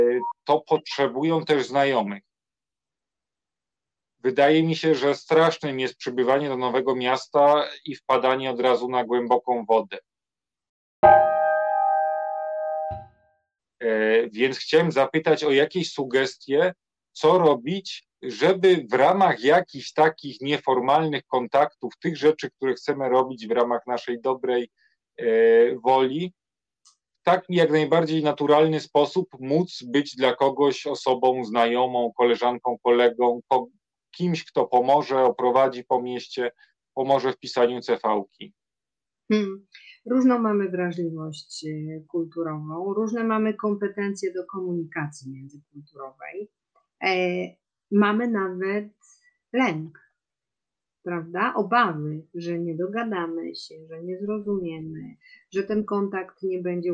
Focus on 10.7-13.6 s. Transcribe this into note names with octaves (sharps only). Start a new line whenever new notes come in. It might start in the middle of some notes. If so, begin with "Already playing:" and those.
D#5 G5 G#5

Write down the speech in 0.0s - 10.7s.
to potrzebują też znajomych. Wydaje mi się, że strasznym jest przybywanie do nowego miasta i wpadanie od razu na głęboką wodę.